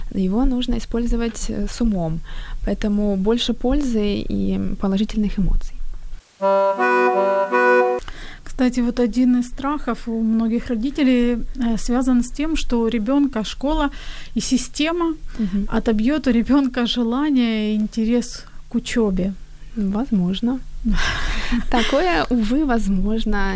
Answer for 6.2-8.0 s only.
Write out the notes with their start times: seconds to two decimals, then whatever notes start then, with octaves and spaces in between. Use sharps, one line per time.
6.42 G3
6.77 B3 F#4 B4
7.14 G3
7.50 B3 F#4 B4